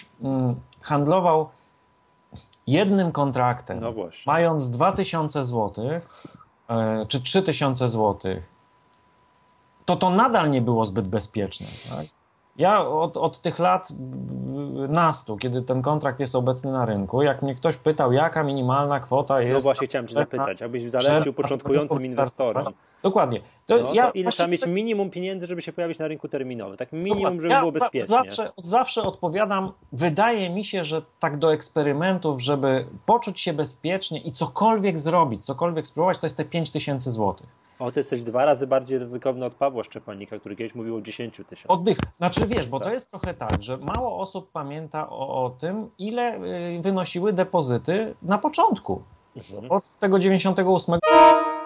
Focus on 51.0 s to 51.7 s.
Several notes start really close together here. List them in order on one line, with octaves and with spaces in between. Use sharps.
D#5 A#4 E4 D#4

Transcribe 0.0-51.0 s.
y, handlował jednym kontraktem, no mając 2000 zł y, czy 3000 zł, to to nadal nie było zbyt bezpieczne. Tak? Ja od, od tych lat nastu, kiedy ten kontrakt jest obecny na rynku, jak mnie ktoś pytał, jaka minimalna kwota jest... No właśnie chciałem Cię zapytać, abyś zalecił początkującym inwestorom. Dokładnie. To, no, to ja ile trzeba mieć minimum pieniędzy, żeby się pojawić na rynku terminowym? Tak minimum, żeby ja było bezpiecznie. Zawsze, zawsze odpowiadam, wydaje mi się, że tak do eksperymentów, żeby poczuć się bezpiecznie i cokolwiek zrobić, cokolwiek spróbować, to jest te 5000 złotych. O, to jesteś dwa razy bardziej ryzykowny od Pawła Szczepanika, który kiedyś mówił o 10 tysiącach. Oddych. Znaczy wiesz, bo tak. to jest trochę tak, że mało osób pamięta o, o tym, ile y, wynosiły depozyty na początku. Mhm. Od tego 98